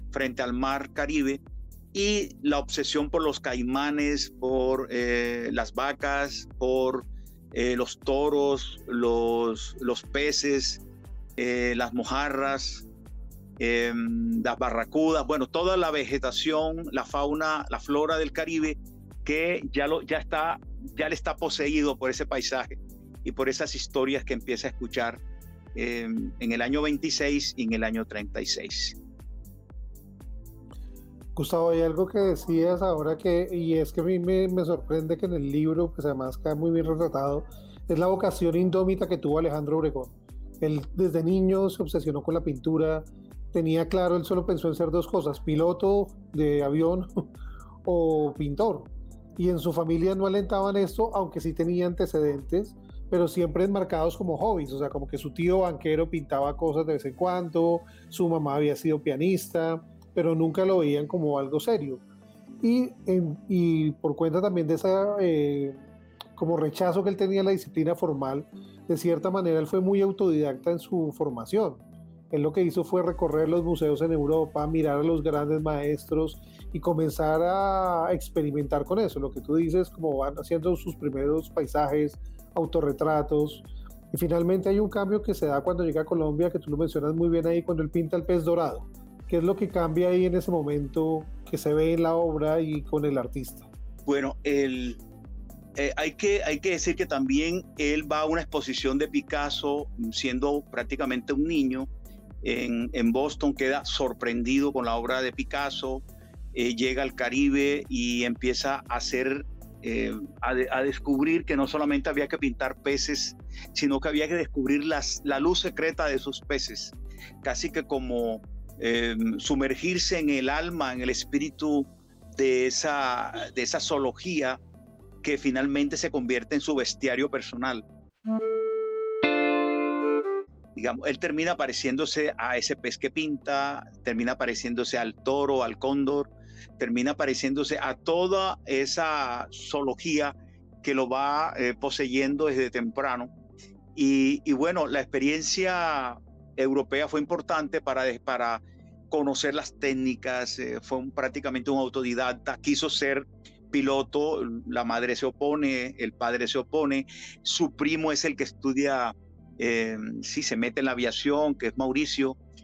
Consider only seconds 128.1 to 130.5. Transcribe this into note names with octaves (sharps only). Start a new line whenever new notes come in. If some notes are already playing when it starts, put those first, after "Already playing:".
A3
A4
D4 F4 C5
A4
G4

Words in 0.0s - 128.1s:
frente al mar Caribe y la obsesión por los caimanes, por eh, las vacas, por eh, los toros, los, los peces, eh, las mojarras, em, las barracudas, bueno, toda la vegetación, la fauna, la flora del Caribe que ya, lo, ya, está, ya le está poseído por ese paisaje y por esas historias que empieza a escuchar em, en el año 26 y en el año 36. Gustavo, hay algo que decías ahora que, y es que a mí me, me sorprende que en el libro, pues además queda muy bien retratado, es la vocación indómita que tuvo Alejandro Obregón. Él desde niño se obsesionó con la pintura, tenía claro, él solo pensó en ser dos cosas, piloto de avión o pintor. Y en su familia no alentaban esto, aunque sí tenía antecedentes pero siempre enmarcados como hobbies, o sea, como que su tío banquero pintaba cosas de vez en cuando, su mamá había sido pianista, pero nunca lo veían como algo serio. y, por cuenta también de esa eh, como rechazo que él tenía a la disciplina formal, de cierta manera él fue muy autodidacta en su formación. Él lo que hizo fue recorrer los museos en Europa, mirar a los grandes maestros y comenzar a experimentar con eso. Lo que tú dices, como van haciendo sus primeros paisajes, autorretratos. Y finalmente hay un cambio que se da cuando llega a Colombia, que tú lo mencionas muy bien ahí, cuando él pinta el pez dorado. ¿Qué es lo que cambia ahí en ese momento que se ve en la obra y con el artista? Bueno, el, eh, hay, que, hay que decir que también él va a una exposición de Picasso siendo prácticamente un niño en, Boston, queda sorprendido con la obra de Picasso, eh, llega al Caribe y empieza a hacer, eh, a, descubrir que no solamente había que pintar peces, sino que había que descubrir la luz secreta de esos peces, casi que como sumergirse en el alma, en el espíritu de esa, de esa zoología que finalmente se convierte en su bestiario personal.